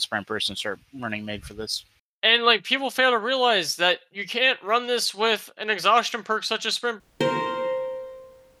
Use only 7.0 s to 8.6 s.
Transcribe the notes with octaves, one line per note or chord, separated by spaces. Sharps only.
A#4 C5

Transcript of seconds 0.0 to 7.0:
sprint burst and start running made for this. And like people fail to realize that you can't run this with an exhaustion perk such as sprint